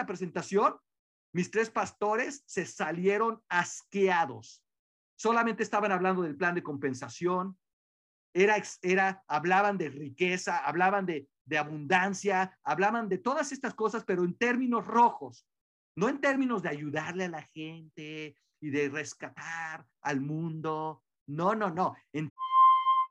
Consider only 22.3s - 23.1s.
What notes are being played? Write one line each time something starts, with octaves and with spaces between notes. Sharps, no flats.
C6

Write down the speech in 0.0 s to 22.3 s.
la presentación, mis tres pastores se salieron asqueados. Solamente estaban hablando del plan de compensación, era, era, hablaban de riqueza, hablaban de, de abundancia, hablaban de todas estas cosas, pero en términos rojos, no en términos de ayudarle a la gente, y de rescatar al mundo. No, no, no. En